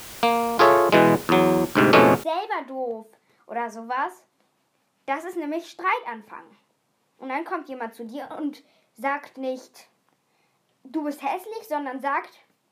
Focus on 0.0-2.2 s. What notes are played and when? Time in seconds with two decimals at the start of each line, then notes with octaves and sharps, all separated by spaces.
0.23 A#3
0.59 F4 G#4 A4 C#5 E5
0.92 B2 E3 G#3
1.29 E2 F#3
1.75 D2 G#2 C3
1.93 F2 G#2 B2 G#3 A3 C#4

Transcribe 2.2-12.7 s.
selber doof oder sowas. Das ist nämlich Streitanfang. Und dann kommt jemand zu dir und sagt nicht, du bist hässlich, sondern sagt,